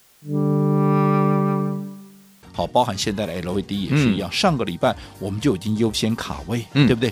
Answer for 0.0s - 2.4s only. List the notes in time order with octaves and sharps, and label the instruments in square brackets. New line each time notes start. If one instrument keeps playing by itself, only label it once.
[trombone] D3 [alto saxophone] G3